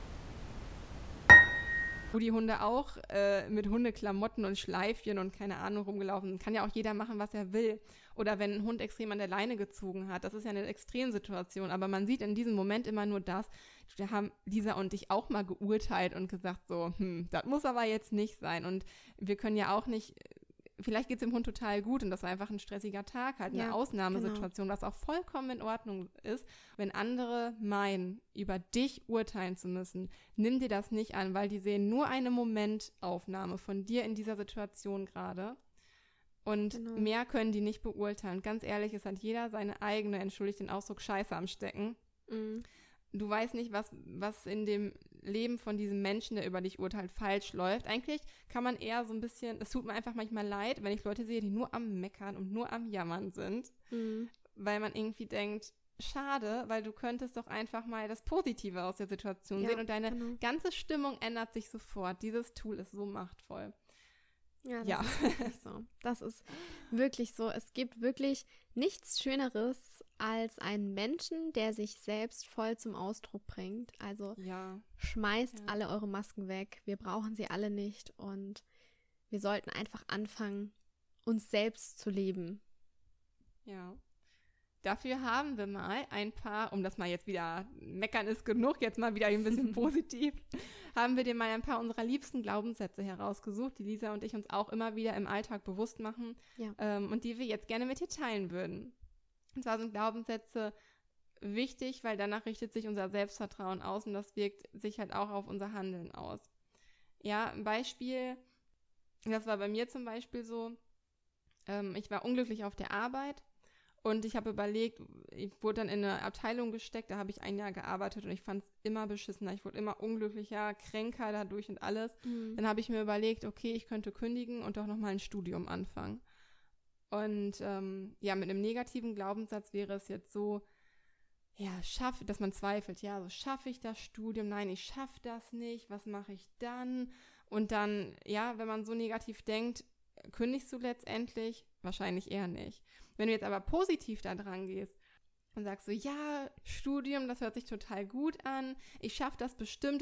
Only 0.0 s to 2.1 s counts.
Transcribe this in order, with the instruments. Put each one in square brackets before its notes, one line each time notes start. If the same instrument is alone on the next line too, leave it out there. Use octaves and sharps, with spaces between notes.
[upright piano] A#6